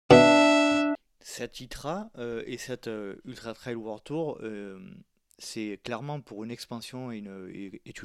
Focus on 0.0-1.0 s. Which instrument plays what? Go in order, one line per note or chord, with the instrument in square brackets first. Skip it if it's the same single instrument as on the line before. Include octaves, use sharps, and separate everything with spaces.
[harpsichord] B2 [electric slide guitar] D4 [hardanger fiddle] E5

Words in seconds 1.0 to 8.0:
Cette ITRA euh, et cette euh, Ultra Trail World Tour, euh, c'est clairement pour une expansion et, tu